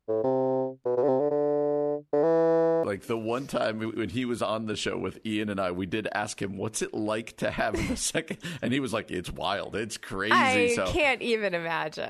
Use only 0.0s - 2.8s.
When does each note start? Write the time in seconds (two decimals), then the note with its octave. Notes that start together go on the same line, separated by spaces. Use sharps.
0.08 A2
0.24 C3
0.85 B2
0.97 B2
1.03 D3
1.08 C3
1.20 D3
1.31 D3
2.13 D3
2.23 E3